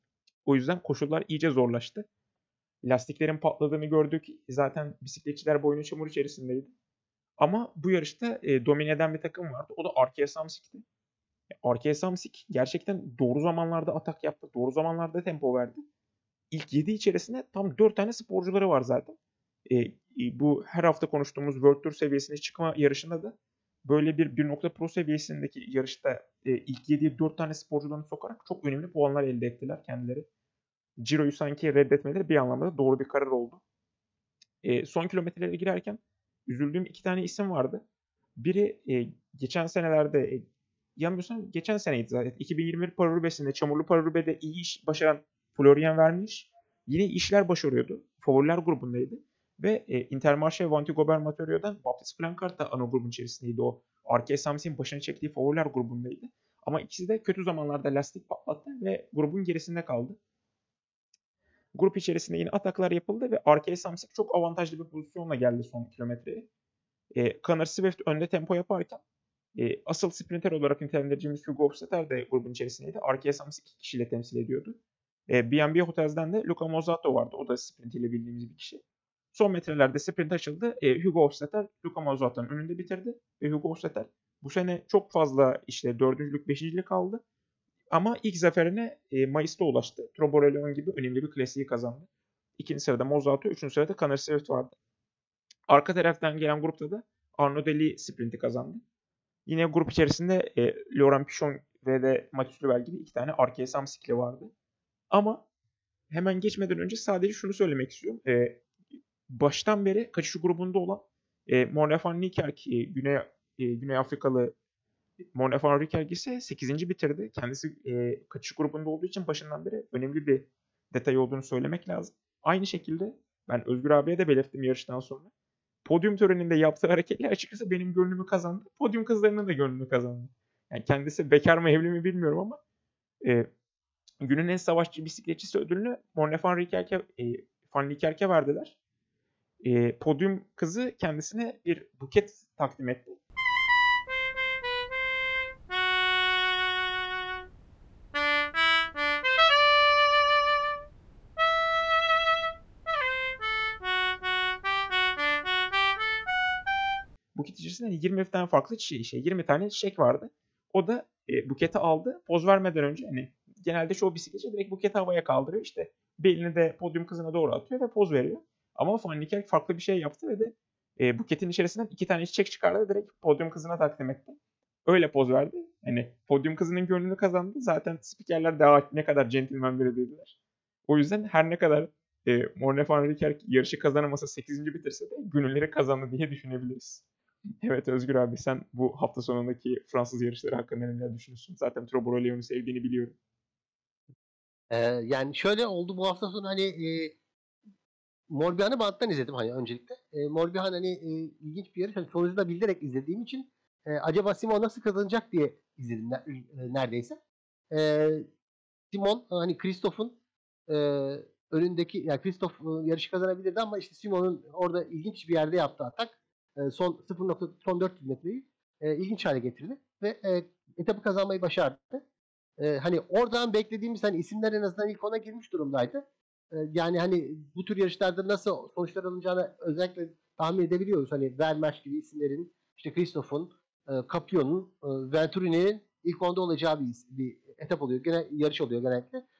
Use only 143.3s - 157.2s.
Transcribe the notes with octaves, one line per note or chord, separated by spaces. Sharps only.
C6
B5
C6
B5
C5
C5
B4
C5
F#4
D4
E4
D4
C5
E5
D5
E5
E5
D5
C5
A4
F#4
F#4
G4
F#4
D4
F#4
G4
A4
F#5
G5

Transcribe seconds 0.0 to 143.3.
O yüzden koşullar iyice zorlaştı. Lastiklerin patladığını gördük. Zaten bisikletçiler boynu çamur içerisindeydi. Ama bu yarışta e, domine eden bir takım vardı. O da Arkea Samsik'ti. Arkea Samsik gerçekten doğru zamanlarda atak yaptı. Doğru zamanlarda tempo verdi ilk 7 içerisinde tam 4 tane sporcuları var zaten. E, e, bu her hafta konuştuğumuz World Tour seviyesine çıkma yarışında da böyle bir 1.pro pro seviyesindeki yarışta e, ilk 7'ye 4 tane sporcularını sokarak çok önemli puanlar elde ettiler kendileri. Ciro'yu sanki reddetmeleri bir anlamda da doğru bir karar oldu. E, son kilometrelere girerken üzüldüğüm iki tane isim vardı. Biri e, geçen senelerde e, yanmıyorsam geçen seneydi zaten. 2021 Parurubesi'nde Çamurlu Parurube'de iyi iş başaran Florian vermiş. Yine işler başarıyordu. Favoriler grubundaydı. Ve e, Intermarché Vanti Gobert Materio'dan Baptiste Plancard da ana grubun içerisindeydi. O Arkea Samsi'nin başına çektiği favoriler grubundaydı. Ama ikisi de kötü zamanlarda lastik patlattı ve grubun gerisinde kaldı. Grup içerisinde yine ataklar yapıldı ve Arkea Samsic çok avantajlı bir pozisyonla geldi son kilometreye. E, Connor Swift önde tempo yaparken e, asıl sprinter olarak nitelendireceğimiz Hugo Hofstetter de grubun içerisindeydi. Arkaya Sams iki kişiyle temsil ediyordu. E, B&B Hotels'den de Luca Mozzato vardı. O da sprintiyle bildiğimiz bir kişi. Son metrelerde sprint açıldı. E, Hugo Hofstetter Luca Mozzato'nun önünde bitirdi. Ve Hugo Hofstetter bu sene çok fazla işte dördüncülük, beşincilik aldı. Ama ilk zaferine e, Mayıs'ta ulaştı. Troborellion gibi önemli bir klasiği kazandı. İkinci sırada Mozzato, üçüncü sırada Connor Swift vardı. Arka taraftan gelen grupta da Arnaud Deli sprinti kazandı. Yine grup içerisinde e, Laurent Pichon ve de Mathieu Lubel gibi iki tane arkaya samsikli vardı. Ama hemen geçmeden önce sadece şunu söylemek istiyorum. E, baştan beri kaçış grubunda olan e, Morne van Niekerk, e, Güney, e, Güney Afrikalı Morne van Niekerk ise 8. bitirdi. Kendisi e, kaçış grubunda olduğu için başından beri önemli bir detay olduğunu söylemek lazım. Aynı şekilde ben Özgür abiye de belirttim yarıştan sonra. Podyum töreninde yaptığı hareketler açıkçası benim gönlümü kazandı. Podyum kızlarının da gönlünü kazandı. Yani kendisi bekar mı evli mi bilmiyorum ama e, günün en savaşçı bisikletçisi ödülünü Morne van Riekerke, e, van Riekerke verdiler. E, podyum kızı kendisine bir buket takdim etti.